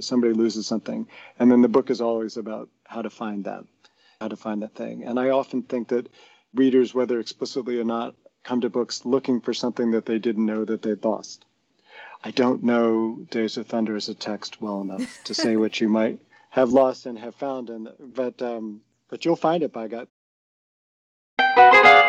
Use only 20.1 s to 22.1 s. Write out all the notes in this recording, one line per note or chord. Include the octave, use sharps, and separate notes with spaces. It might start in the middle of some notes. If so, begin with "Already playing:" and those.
G5
F#4 B4
G#4 C5 C6
G#4 D5 F5 F#5